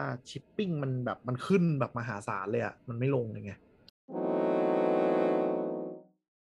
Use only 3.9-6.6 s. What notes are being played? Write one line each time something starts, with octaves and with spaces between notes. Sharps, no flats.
E3 F#3 A3 B3 C4 D#4